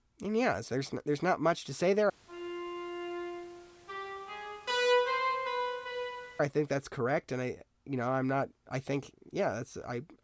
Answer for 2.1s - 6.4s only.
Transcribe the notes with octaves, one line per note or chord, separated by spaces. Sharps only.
F4
G4
G#4
B4
C5
B4
B4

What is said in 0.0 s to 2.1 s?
and yeah, so there's there's not much to say there.